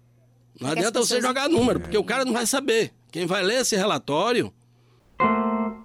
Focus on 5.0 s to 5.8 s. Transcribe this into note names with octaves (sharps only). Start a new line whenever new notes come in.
A3 A#3 F#4 C5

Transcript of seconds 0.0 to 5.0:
Não adianta você jogar número, porque o cara não vai saber. Quem vai ler esse relatório